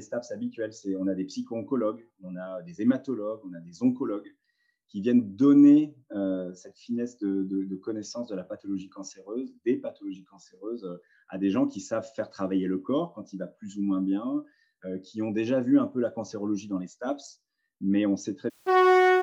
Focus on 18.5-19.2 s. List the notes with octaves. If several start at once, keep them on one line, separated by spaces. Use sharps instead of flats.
F#4